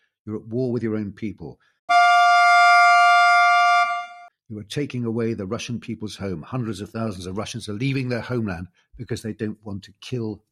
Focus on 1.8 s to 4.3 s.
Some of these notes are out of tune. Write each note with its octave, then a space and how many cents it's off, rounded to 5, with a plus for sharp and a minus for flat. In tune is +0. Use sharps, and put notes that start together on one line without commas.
F5 +15 D6 -5